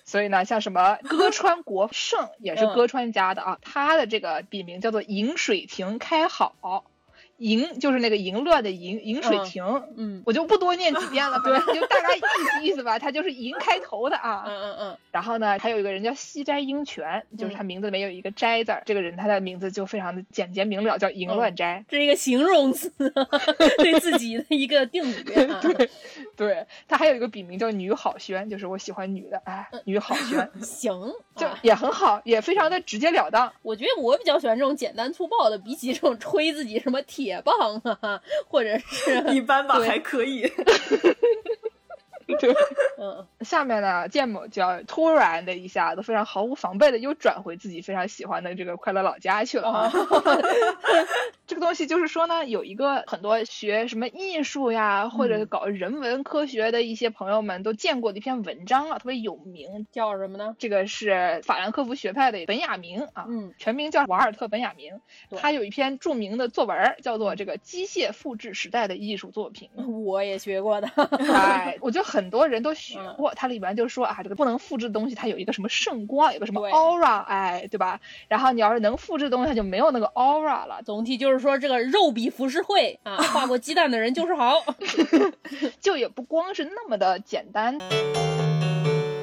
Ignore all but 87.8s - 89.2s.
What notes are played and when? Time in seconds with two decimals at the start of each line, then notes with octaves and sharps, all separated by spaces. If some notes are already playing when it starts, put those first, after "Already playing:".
Already playing: F#3
87.90 D3 E5 F#5
88.14 D#2 F5 G5
88.38 D#2
88.61 F#3
88.85 D3